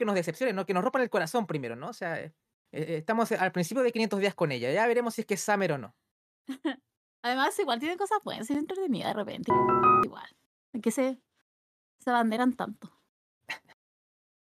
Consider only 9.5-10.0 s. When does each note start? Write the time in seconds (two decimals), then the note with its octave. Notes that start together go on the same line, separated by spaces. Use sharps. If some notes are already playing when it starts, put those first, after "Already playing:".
Already playing: C#2 B2 B5
9.69 E6
9.83 D#6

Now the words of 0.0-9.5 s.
nos decepcione, ¿no? Que nos rompan el corazón primero, ¿no? O sea, eh, eh, estamos al principio de 500 días con ella, ya veremos si es que es Summer o no. Además, igual tiene cosas buenas, ser entretenida de repente